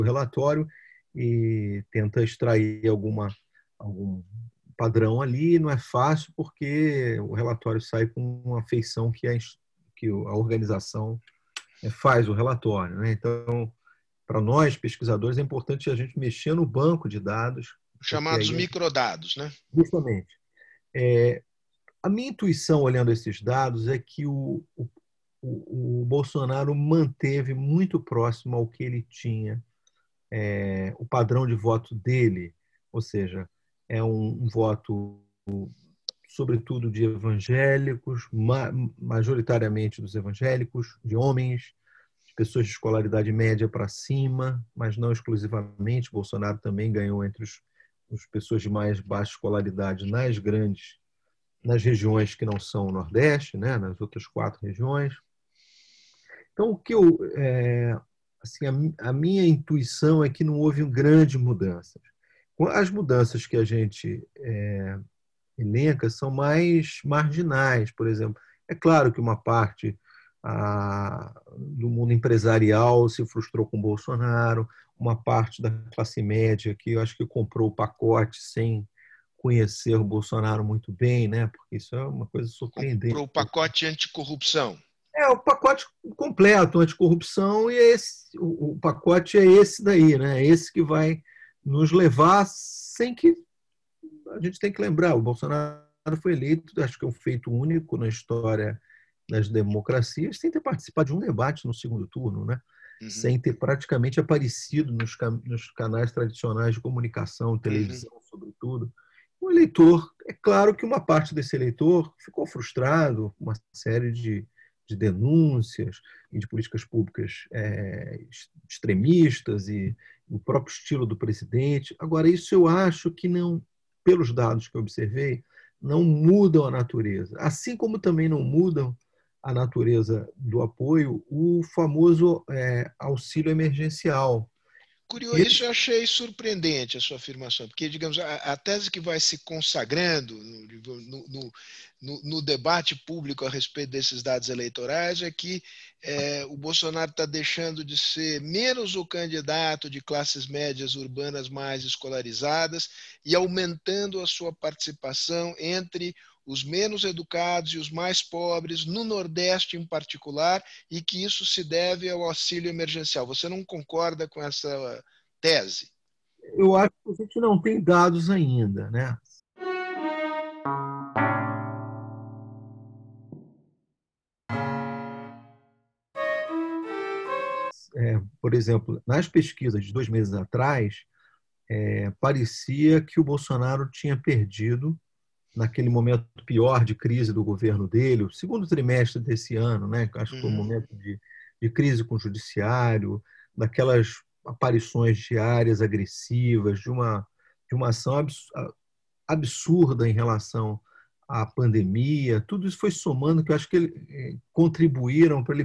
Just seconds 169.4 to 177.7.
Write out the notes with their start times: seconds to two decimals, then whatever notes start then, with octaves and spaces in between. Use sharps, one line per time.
169.60 F#4
169.99 D#4
170.65 C#3
171.16 A2 C3 C#4 D4
174.49 A#2 C#3
176.16 C#5 D#5
176.48 E4
176.84 G4 A4
177.27 C5 C#5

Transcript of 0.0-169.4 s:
o relatório e tenta extrair alguma, algum padrão ali. Não é fácil porque o relatório sai com uma feição que a, que a organização é, faz o relatório. Né? Então, para nós, pesquisadores, é importante a gente mexer no banco de dados. Chamados aí, microdados, né? Justamente. É, a minha intuição, olhando esses dados, é que o, o, o, Bolsonaro manteve muito próximo ao que ele tinha, é, o padrão de voto dele, ou seja, é um, um voto, sobretudo, de evangélicos, ma, majoritariamente dos evangélicos, de homens, pessoas de escolaridade média para cima, mas não exclusivamente. Bolsonaro também ganhou entre os, as pessoas de mais baixa escolaridade nas grandes, nas regiões que não são o Nordeste, né, nas outras quatro regiões. Então, o que eu, é, assim, a, a, minha intuição é que não houve grandes mudanças. As mudanças que a gente é, elenca são mais marginais, por exemplo. É claro que uma parte a, do mundo empresarial se frustrou com Bolsonaro, uma parte da classe média que eu acho que comprou o pacote sem conhecer o Bolsonaro muito bem, né? Porque isso é uma coisa surpreendente. Comprou o pacote anticorrupção. É, o pacote completo, anticorrupção, e esse, o, o, pacote é esse daí, né? Esse que vai nos levar sem que. A gente tem que lembrar, o Bolsonaro foi eleito, acho que é um feito único na história das democracias, sem ter participado de um debate no segundo turno, né? Uhum. Sem ter praticamente aparecido nos, nos, canais tradicionais de comunicação, televisão, uhum. sobretudo. O eleitor, é claro que uma parte desse eleitor ficou frustrado com uma série de de denúncias e de políticas públicas é, extremistas e o próprio estilo do presidente. Agora, isso eu acho que não, pelos dados que observei, não mudam a natureza. Assim como também não mudam a natureza do apoio, o famoso é, auxílio emergencial, Curioso, isso. eu achei surpreendente a sua afirmação, porque, digamos, a, a tese que vai se consagrando no, no, no, no, debate público a respeito desses dados eleitorais é que é, o Bolsonaro está deixando de ser menos o candidato de classes médias urbanas mais escolarizadas e aumentando a sua participação entre os menos educados e os mais pobres, no Nordeste em particular, e que isso se deve ao auxílio emergencial. Você não concorda com essa tese? Eu acho que a gente não tem dados ainda. Né?